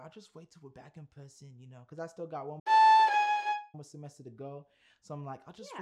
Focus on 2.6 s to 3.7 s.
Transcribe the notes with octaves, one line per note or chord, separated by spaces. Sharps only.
A5
G#5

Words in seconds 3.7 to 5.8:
more semester to go. So I'm like, I'll just Yeah.